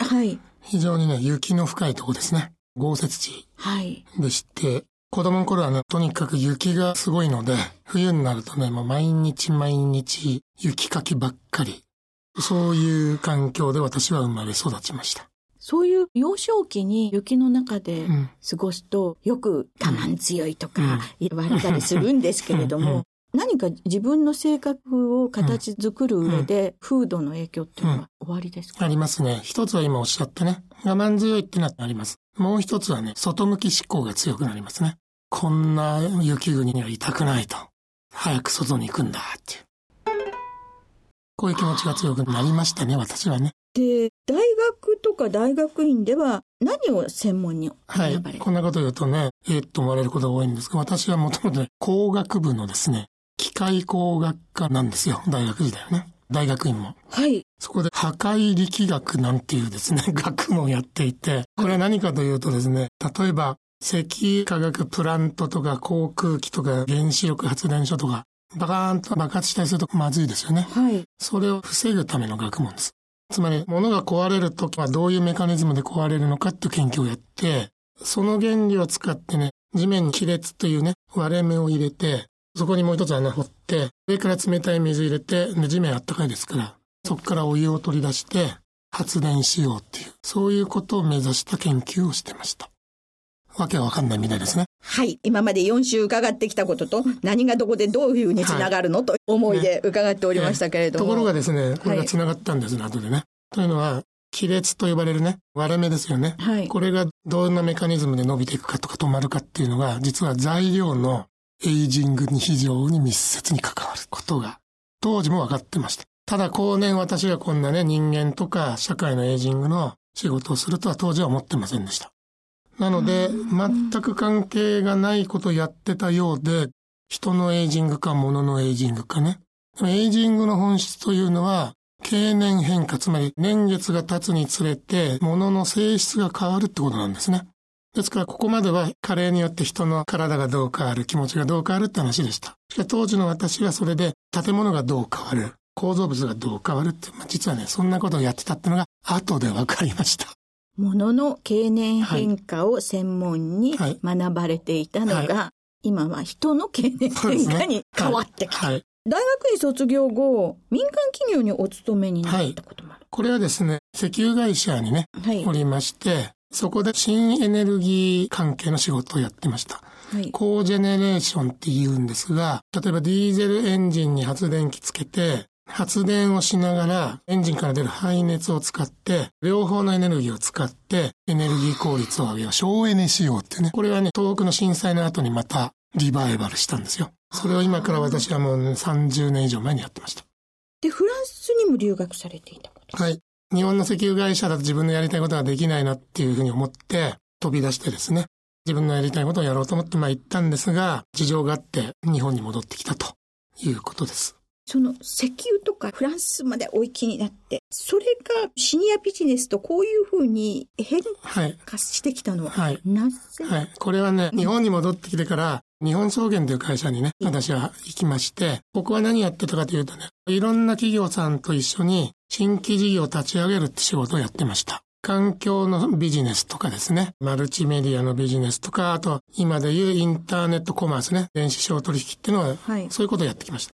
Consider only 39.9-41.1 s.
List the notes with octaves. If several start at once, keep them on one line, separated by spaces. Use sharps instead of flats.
A4
G#4
C5
G4
B4